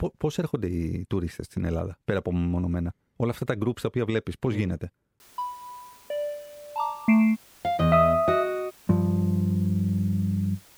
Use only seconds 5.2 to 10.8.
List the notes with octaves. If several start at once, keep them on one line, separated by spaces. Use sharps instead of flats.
B5
D5
A5 A#5 D6
A3 C7 D7 E7
F5
E2 D#5
E5 D#6
F#4 D#5
G2 F3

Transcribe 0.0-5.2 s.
Πώς έρχονται οι τουρίστες στην Ελλάδα, πέρα από μεμονωμένα. Όλα αυτά τα groups τα οποία βλέπεις, πώς γίνεται;